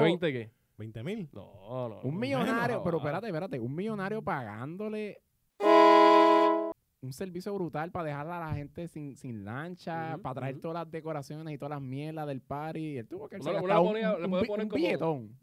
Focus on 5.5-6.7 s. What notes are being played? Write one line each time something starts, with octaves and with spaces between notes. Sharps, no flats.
G#3 E4